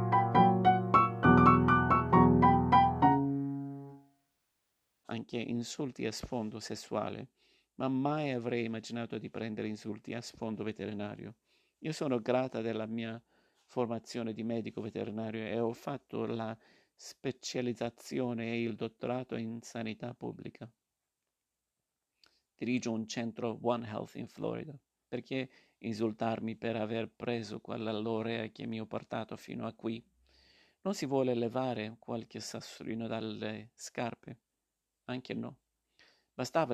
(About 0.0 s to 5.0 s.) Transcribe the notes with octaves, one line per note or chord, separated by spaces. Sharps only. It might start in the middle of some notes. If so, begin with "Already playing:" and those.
Already playing: A#2 F#3
G5 B5
A#2 F#3 G5 B5
F#5
C#6 E6
E2 B2 F#3 D6 F#6
D6
C#6 E6
D6 F#6
C#6 E6
E2 B2 F#3 A#5 C#6
G5 B5
G5 B5
C#3 F#5 A#5